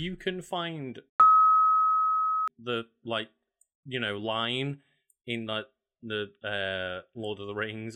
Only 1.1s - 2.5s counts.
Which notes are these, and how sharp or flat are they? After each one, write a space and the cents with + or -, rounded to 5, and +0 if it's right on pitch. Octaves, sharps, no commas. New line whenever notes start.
D#6 +45